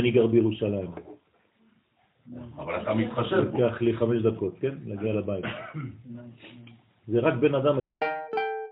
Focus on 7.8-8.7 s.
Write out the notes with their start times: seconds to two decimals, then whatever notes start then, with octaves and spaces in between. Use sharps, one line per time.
8.02 A#4 D#5 G5
8.33 A4 G5